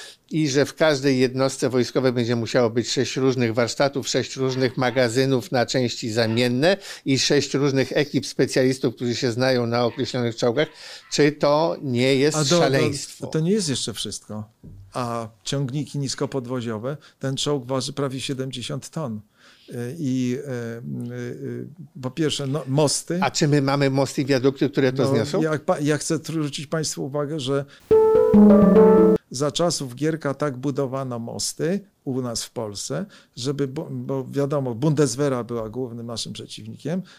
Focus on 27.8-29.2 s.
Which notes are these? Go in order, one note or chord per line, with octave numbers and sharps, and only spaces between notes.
A4
B4
G#3
D5
F#3
A4
E4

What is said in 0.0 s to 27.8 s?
i że w każdej jednostce wojskowej będzie musiało być sześć różnych warsztatów, sześć różnych magazynów na części zamienne i sześć różnych ekip specjalistów, którzy się znają na określonych czołgach. Czy to nie jest do, szaleństwo? Do, to nie jest jeszcze wszystko. A ciągniki niskopodwoziowe, ten czołg waży prawie 70 ton. I e, e, po pierwsze no, mosty. A czy my mamy mosty i wiadukty, które to no, zniosą? Ja, ja chcę zwrócić Państwu uwagę, że